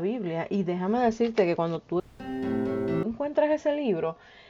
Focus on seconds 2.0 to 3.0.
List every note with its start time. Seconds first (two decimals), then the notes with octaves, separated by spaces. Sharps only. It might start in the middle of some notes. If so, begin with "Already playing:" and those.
2.19 C3 C4
2.42 A2
2.65 A2
2.88 E3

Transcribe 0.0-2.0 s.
Biblia y déjame decirte que cuando tú